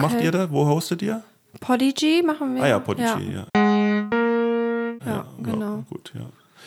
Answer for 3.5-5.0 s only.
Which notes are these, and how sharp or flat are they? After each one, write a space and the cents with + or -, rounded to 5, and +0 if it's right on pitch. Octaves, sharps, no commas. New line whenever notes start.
G#3 +0 F#5 +0
A#3 +0 A#4 +0